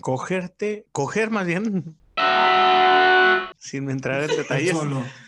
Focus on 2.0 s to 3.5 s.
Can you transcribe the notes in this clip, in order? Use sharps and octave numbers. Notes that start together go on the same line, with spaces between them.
F#4 E5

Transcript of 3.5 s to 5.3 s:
Sin entrar en detalles. solo.